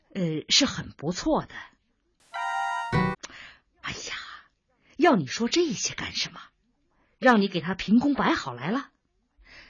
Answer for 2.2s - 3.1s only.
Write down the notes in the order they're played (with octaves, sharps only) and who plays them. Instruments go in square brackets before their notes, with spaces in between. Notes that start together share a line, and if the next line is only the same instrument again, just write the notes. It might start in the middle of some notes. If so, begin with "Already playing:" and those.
[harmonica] F5 A#5 [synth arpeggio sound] G5 B5
[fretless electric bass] D1 D#3 F#3 [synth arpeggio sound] B2 [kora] F#4 G4 B4